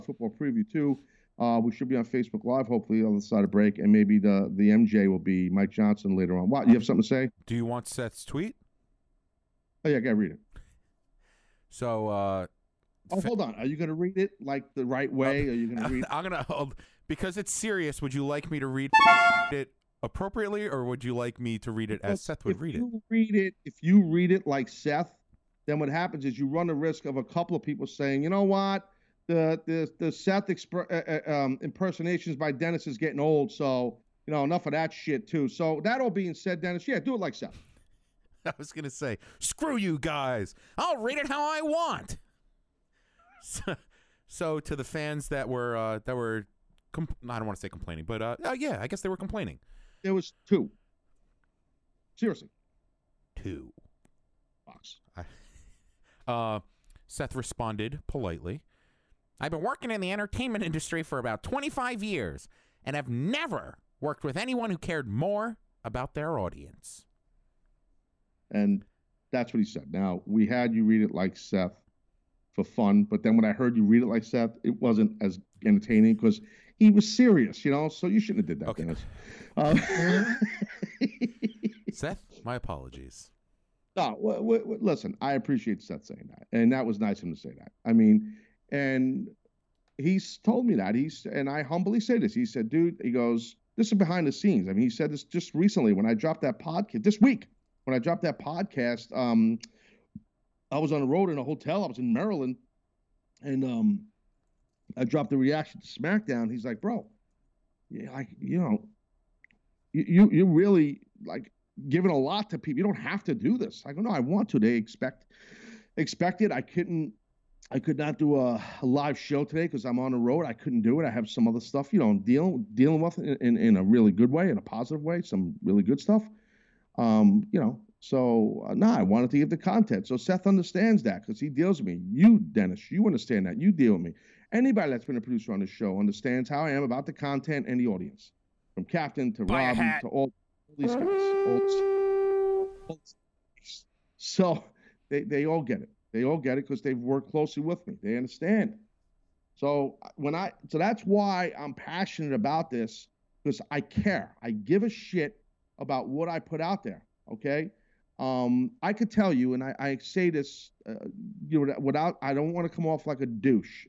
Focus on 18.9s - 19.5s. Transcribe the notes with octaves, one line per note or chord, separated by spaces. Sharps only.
A5
C#6
F5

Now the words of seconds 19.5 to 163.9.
it appropriately, or would you like me to read it as Seth would read it? read it, if you read it like Seth, then what happens is you run the risk of a couple of people saying, you know what, the the the Seth expr- uh, uh, um, impersonations by Dennis is getting old, so you know enough of that shit too. So that all being said, Dennis, yeah, do it like Seth. I was gonna say, screw you guys. I'll read it how I want. So, so to the fans that were uh, that were, I don't want to say complaining, but uh, oh yeah, I guess they were complaining. There was two. Seriously, Two. Fox. Uh, Seth responded politely. I've been working in the entertainment industry for about 25 years and have never worked with anyone who cared more about their audience. And that's what he said. Now, we had you read it like Seth for fun, but then when I heard you read it like Seth, it wasn't as entertaining because he was serious, you know? So you shouldn't have did that, Okay. Uh, Seth, my apologies. no, w- w- listen, I appreciate Seth saying that. And that was nice of him to say that. I mean, and he's told me that. He's, and I humbly say this. He said, dude, he goes, this is behind the scenes. I mean, he said this just recently when I dropped that podcast, this week, when I dropped that podcast, um, I was on the road in a hotel. I was in Maryland, and um, I dropped the reaction to SmackDown. He's like, "Bro, yeah, like you know, you you really like giving a lot to people. You don't have to do this." I go, "No, I want to." They expect expect it. I couldn't. I could not do a, a live show today because I'm on the road. I couldn't do it. I have some other stuff, you know, I'm dealing dealing with in, in, in a really good way, in a positive way, some really good stuff. Um, you know, so uh, nah, I wanted to give the content. So Seth understands that because he deals with me. You, Dennis, you understand that. You deal with me. Anybody that's been a producer on the show understands how I am about the content and the audience, from Captain to Buy Robbie to all, all these guys. All- all- so they they all get it. They all get it because they've worked closely with me. They understand. So when I so that's why I'm passionate about this because I care. I give a shit about what I put out there. Okay. Um, I could tell you, and I, I say this, uh, you know, without I don't want to come off like a douche,